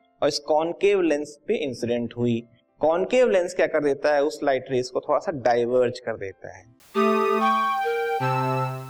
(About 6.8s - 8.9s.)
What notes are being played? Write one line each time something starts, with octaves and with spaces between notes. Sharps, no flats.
A3 G4 D#6
G5 C#6
A#4
C3 A5 E6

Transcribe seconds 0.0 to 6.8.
और इस कॉनकेव लेंस पे इंसिडेंट हुई। कॉनकेव लेंस क्या कर देता है? उस लाइट रेस को थोड़ा सा डाइवर्ज कर देता है।